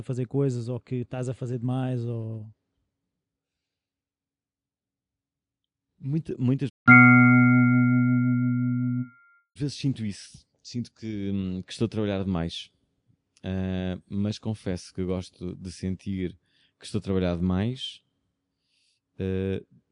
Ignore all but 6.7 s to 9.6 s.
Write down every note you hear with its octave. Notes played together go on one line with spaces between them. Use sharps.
B2 F6 C7 C#7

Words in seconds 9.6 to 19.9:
vezes sinto isso. Sinto que, hum, que estou a trabalhar demais. Uh, mas confesso que gosto de sentir que estou a trabalhar demais. Uh,